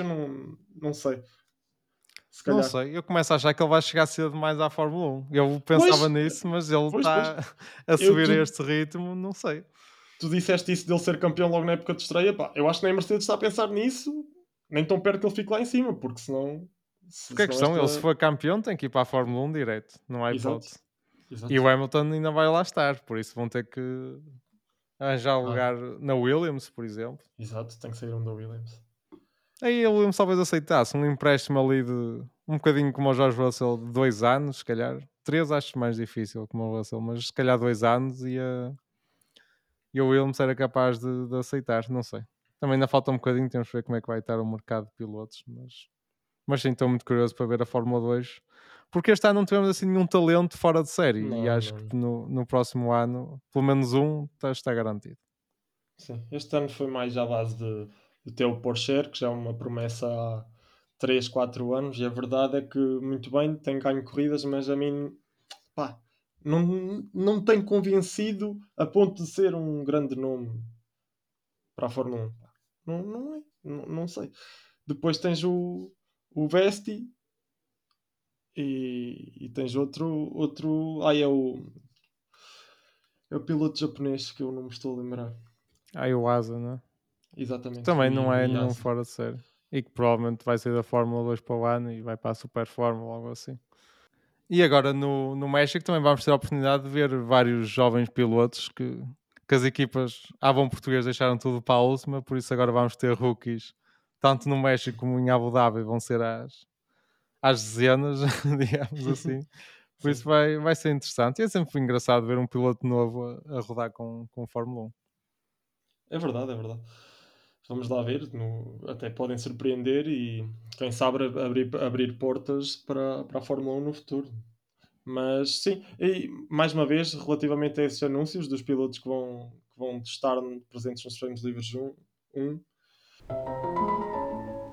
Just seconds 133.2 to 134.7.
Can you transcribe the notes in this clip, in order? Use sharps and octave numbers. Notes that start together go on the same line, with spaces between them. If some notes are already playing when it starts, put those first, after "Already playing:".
C3 E5
C4 A#5
F3 A#5
B5
G#3
B5
G#3 A#5
C#4 A5
A2
C#4